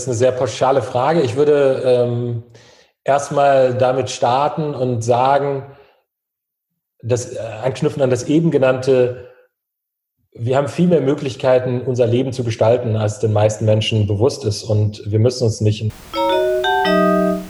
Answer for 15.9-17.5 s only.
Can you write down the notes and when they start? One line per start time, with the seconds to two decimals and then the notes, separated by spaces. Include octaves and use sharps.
16.14 E4 C#5 A#5
16.29 F#4 D#5
16.64 G4 F#5 A5
16.85 F#3 D#4 G4 D#5 E5 D#6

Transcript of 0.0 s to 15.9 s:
ist eine sehr pauschale Frage. Ich würde ähm, erstmal damit starten und sagen, das äh, anknüpfen an das eben genannte, wir haben viel mehr Möglichkeiten, unser Leben zu gestalten, als den meisten Menschen bewusst ist. Und wir müssen uns nicht in